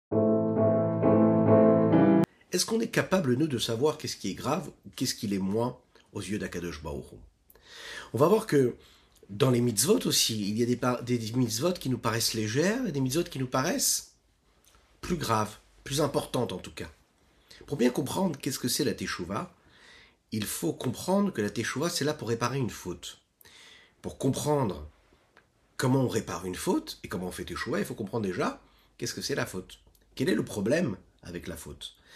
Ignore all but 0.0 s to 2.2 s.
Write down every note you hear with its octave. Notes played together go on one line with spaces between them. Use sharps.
A2 E3 A3 C4
A2 E3 A3 C4
A2 E3 A3 C4
A2 E3 A3 C4
C#3 E3 G3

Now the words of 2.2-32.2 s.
est-ce qu'on est capable, nous, de savoir qu'est-ce qui est grave ou qu'est-ce qui l'est moins aux yeux d'Akadosh Baruch On va voir que dans les mitzvot aussi, il y a des, des mitzvot qui nous paraissent légères et des mitzvot qui nous paraissent plus graves, plus importantes en tout cas. Pour bien comprendre qu'est-ce que c'est la teshuva, il faut comprendre que la teshuva, c'est là pour réparer une faute. Pour comprendre comment on répare une faute et comment on fait teshuva, il faut comprendre déjà qu'est-ce que c'est la faute. Quel est le problème avec la faute?